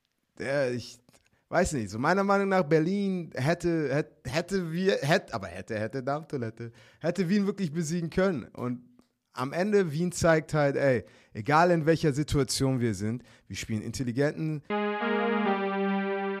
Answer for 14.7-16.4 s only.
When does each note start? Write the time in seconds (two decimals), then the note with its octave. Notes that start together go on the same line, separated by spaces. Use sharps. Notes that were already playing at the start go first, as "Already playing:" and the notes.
Already playing: G#3 G#4
15.00 A#3 A#4
15.45 G3 G4
15.88 G3 G4